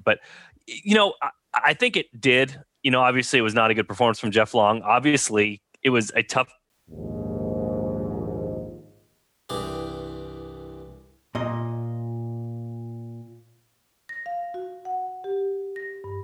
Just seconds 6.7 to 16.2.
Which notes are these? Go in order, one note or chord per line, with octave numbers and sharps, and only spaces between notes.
A#1 D#2 G#2
C2 G2 E3 G4 G#4
A#2 D#5
A#6
F5
F#4
F#5
G4
A#6
G2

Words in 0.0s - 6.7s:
But you know, I think it did. You know, obviously it was not a good performance from Jeff Long. Obviously, it was a tough